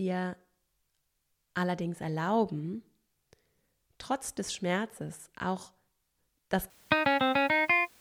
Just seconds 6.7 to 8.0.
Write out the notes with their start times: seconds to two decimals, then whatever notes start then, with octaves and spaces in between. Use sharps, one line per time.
6.92 D#4
7.06 C#4
7.21 C4
7.35 C#4
7.50 D#4
7.69 F4